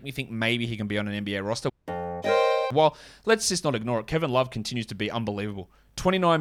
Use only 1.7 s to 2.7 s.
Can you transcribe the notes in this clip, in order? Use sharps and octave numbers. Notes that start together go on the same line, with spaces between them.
F2
A#4 C5 C#5 D#5 G5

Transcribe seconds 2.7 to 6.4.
Well, let's just not ignore it. Kevin Love continues to be unbelievable. 29